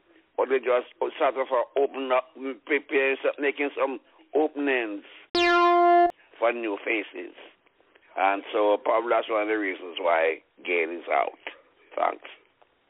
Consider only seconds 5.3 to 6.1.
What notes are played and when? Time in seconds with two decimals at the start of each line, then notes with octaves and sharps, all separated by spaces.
5.35 F4